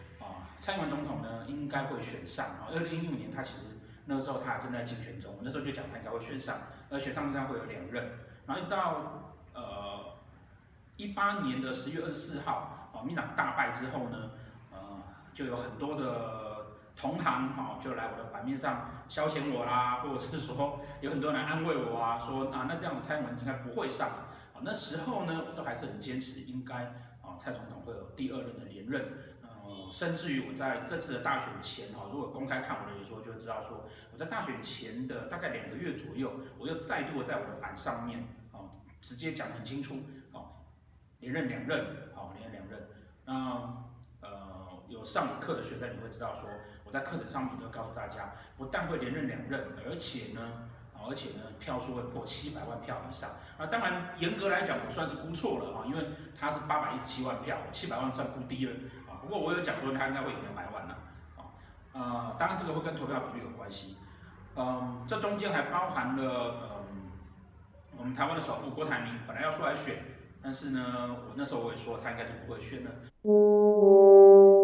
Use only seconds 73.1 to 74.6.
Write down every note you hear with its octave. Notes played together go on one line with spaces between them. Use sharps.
G#3
G3